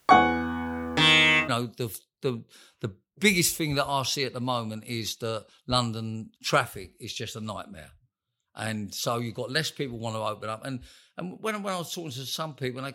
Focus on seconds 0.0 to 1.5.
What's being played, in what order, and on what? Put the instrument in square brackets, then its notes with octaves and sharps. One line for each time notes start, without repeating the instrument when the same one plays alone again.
[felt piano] E2 G#5 [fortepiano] F#5 C#6
[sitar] D#3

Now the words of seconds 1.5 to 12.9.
know the the the biggest thing that I see at the moment is that London traffic is just a nightmare. And so you've got less people want to open up. And and when, when I was talking to some people, and they